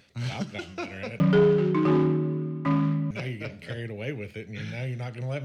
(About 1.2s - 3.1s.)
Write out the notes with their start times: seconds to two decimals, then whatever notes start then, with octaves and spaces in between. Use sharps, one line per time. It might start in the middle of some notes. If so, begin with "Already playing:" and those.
Already playing: D#3 F#3 C#4
1.33 G#4
1.58 F#4
1.75 D#4
1.85 D#3 A#3 C#4 F#4
2.65 D#3 G#3 C#4